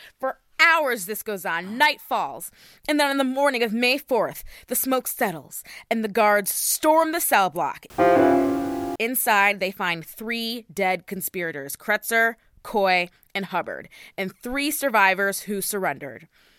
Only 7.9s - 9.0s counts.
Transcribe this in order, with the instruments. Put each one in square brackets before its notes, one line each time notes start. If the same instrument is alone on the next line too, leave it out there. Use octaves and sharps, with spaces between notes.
[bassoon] F3 [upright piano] E4 G4
[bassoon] E3 [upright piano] C#4 F4